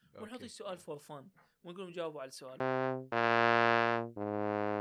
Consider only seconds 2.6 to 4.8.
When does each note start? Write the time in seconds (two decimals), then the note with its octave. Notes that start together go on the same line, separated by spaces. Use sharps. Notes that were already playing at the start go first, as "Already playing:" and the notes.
Already playing: C3
3.12 A#2
4.17 G#2